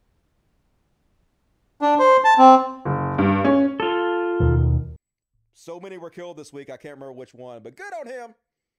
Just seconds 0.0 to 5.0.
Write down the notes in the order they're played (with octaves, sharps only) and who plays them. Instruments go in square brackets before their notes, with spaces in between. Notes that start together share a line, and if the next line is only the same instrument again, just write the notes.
[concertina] D4
C5
A5
C4
[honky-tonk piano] F#1
G2
C#4
[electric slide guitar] F4 A4
[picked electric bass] D#2 B2 D#3